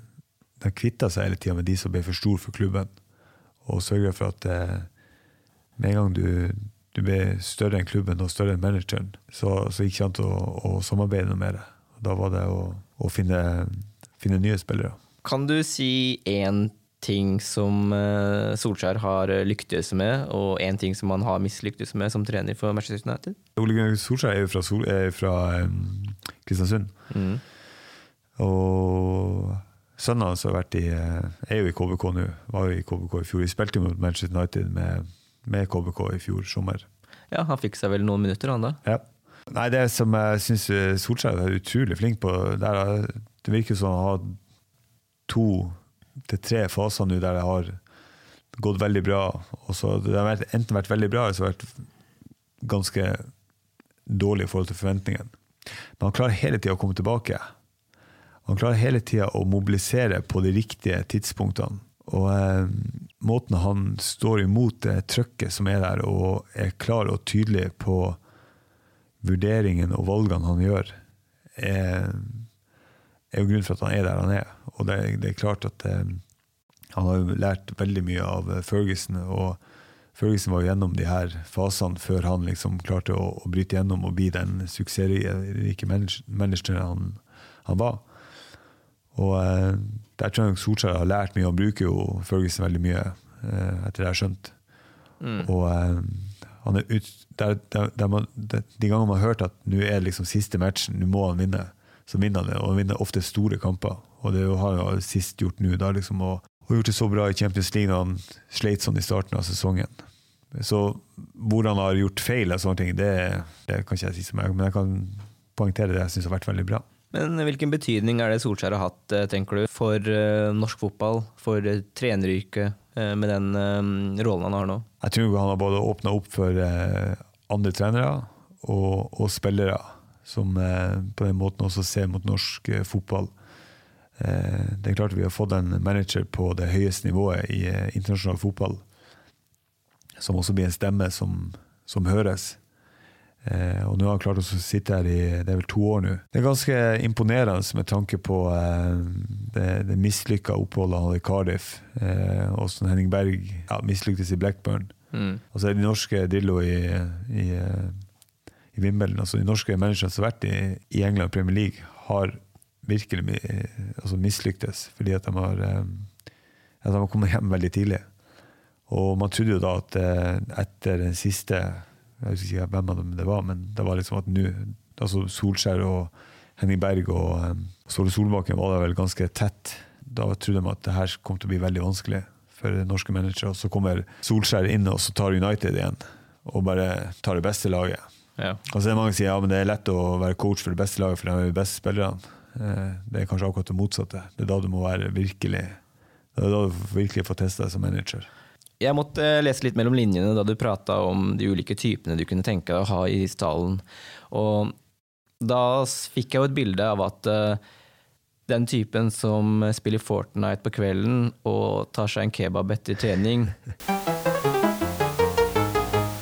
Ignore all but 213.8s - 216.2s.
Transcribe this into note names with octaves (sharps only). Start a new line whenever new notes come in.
G3 G5
E3 E5
E3 C5
C#5
C#3 G#4
G4
G#3 E4
F2 E4
D3 G#4
F2 A#4
A#1 A#4
G#2 A4
A#1 G#4
G#2 G#4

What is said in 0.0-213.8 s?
de kvitta seg hele tida med de som ble for store for klubben. Og sørga for at eh, med en gang du, du ble større enn klubben og større enn manageren, så, så gikk det an å, å samarbeide noe mer. Da var det å, å finne, finne nye spillere. Kan du si én ting som eh, Solskjær har lyktes med, og én ting som han har mislyktes med som trener for Manchester United? Ole Gunnar Solskjær er jo fra, Sol, er fra um, Kristiansund. Mm. Og sønnen hans har vært i, eh, er jo i KBK nå. Var jo i KBK i fjor. Vi spilte mot Manchester United med, med KBK i fjor sommer. Ja, Han fikk seg vel noen minutter, han da? Ja. Nei, Det som jeg syns Solskjær er utrolig flink på, der, det virker som han har to til tre faser nå der det har gått veldig bra. Og så Det har enten vært veldig bra eller så har det vært ganske dårlig i forhold til forventningene. Men han klarer hele tida å komme tilbake. Han klarer hele tida å mobilisere på de riktige tidspunktene. Og eh, måten han står imot det trøkket som er der, og er klar og tydelig på vurderingen og valgene han gjør, er er jo grunnen for at han er der han er. Og det, det er klart at eh, han har jo lært veldig mye av Ferguson. og Ferguson var gjennom de her fasene før han liksom klarte å, å bryte gjennom og bli den suksessrike manageren han, han, var. Og eh, der tror jeg Solskjær har lært mye. Han bruker jo Ferguson veldig mye, eh, etter det jeg har skjønt. Mm. Og eh, han er ut, der, der, der man, de gangene man har hørt at nå er liksom siste matchen, nå må han vinne, så vinner han det. Og han vinner ofte store kamper. Og det har han sist gjort nå. da liksom å, og gjort det så bra i Champions League når han sleit sånn i starten av sesongen. Så hvor han har gjort feil, og sånne ting, det, det kan ikke jeg si som jeg, men jeg kan poengtere det jeg syns har vært veldig bra. Men hvilken betydning er det Solskjær har hatt, eh, tenker du, for uh, norsk fotball, for uh, treneryrket, med den rollen han har nå? Jeg tror han har både åpna opp for andre trenere og, og spillere, som på den måten også ser mot norsk fotball. det er klart vi har fått en manager på det høyeste nivået i internasjonal fotball, som også blir en stemme som, som høres. Eh, og nå har han klart å sitte her i det er vel to år nå. Det er ganske imponerende med tanke på eh, det, det mislykka oppholdet han hadde i Cardiff. Eh, Åsen Henning Berg ja, mislyktes i Blackburn. Mm. Og så er de norske Drillo i, i, eh, i Wimbledon. Altså de norske menneskene som har vært i, i England Premier League, har virkelig altså mislyktes fordi at de har, eh, at de har kommet hjem veldig tidlig. Og man trodde jo da at eh, etter den siste jeg husker ikke hvem av dem det var, men det var liksom at nå altså Solskjær og Henning Berg og um, Ståle Solbakken var da vel ganske tett. Da trodde de at det her kom til å bli veldig vanskelig for norske managere. Og så kommer Solskjær inn og så tar United igjen, og bare tar det beste laget. Ja. Og så er det mange som sier ja, men det er lett å være coach for det beste laget, for de er de beste spillerne. Eh, det er kanskje akkurat det motsatte. Det er da du må være virkelig Det er da du virkelig får testa deg som manager. Jeg måtte eh, lese litt mellom linjene da du prata om de ulike typene du kunne tenke deg å ha i stallen. Og da fikk jeg jo et bilde av at uh, den typen som spiller Fortnite på kvelden og tar seg en kebab etter trening,